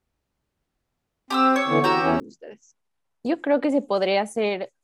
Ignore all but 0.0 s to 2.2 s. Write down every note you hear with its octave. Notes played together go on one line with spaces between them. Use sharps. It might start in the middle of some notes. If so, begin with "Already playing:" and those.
C4 G4 D#6 E6
C#5
D3 E3 B3
F#4 G4 A#5 E6
E2 E3 C#4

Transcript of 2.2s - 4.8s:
de ustedes? yo creo que se podría hacer